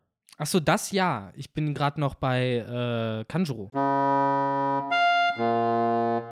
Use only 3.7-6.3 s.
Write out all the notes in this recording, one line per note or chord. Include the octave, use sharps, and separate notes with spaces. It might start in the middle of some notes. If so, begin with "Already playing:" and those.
C#3
F5
A#2